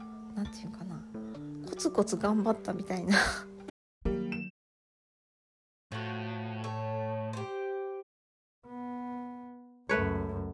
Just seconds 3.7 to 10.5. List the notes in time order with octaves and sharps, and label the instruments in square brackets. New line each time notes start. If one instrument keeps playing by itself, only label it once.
[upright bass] D#3 [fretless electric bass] F#3 [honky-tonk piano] G3 [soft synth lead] A#3
[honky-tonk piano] E7
[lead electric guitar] A2 [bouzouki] F3 F#4
[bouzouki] A3 C#5
G4 C5
[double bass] B3
[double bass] C#2 F#2 [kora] A3 B4 C#5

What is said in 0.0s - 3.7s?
何て言うかなコツコツ頑張ったみたいな